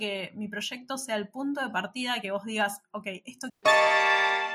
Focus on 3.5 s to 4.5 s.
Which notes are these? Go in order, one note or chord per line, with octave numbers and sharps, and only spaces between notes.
G3 A#3 D#5 A5 C#6 A6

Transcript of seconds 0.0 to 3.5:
que mi proyecto sea el punto de partida que vos digas, ok, esto